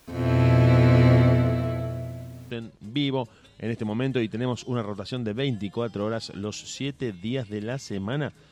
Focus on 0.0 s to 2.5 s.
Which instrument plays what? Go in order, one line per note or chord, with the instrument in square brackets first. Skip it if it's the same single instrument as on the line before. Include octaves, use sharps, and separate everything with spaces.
[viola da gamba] F2 B2 E4